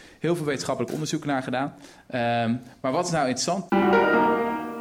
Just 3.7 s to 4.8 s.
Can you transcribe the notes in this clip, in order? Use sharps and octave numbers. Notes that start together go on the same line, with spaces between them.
G3
F#4
A#4
D#4
A#3